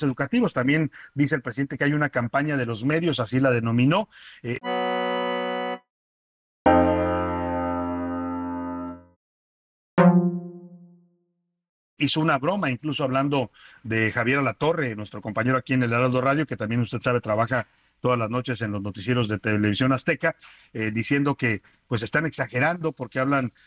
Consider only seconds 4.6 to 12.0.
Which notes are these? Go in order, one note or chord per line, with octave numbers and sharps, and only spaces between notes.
F#3 B3 B5
F2 F3 D#4 G5
F3 F#3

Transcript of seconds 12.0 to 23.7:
hizo una broma, incluso hablando de Javier Alatorre, nuestro compañero aquí en el Heraldo Radio, que también usted sabe trabaja todas las noches en los noticieros de televisión azteca, eh, diciendo que pues están exagerando porque hablan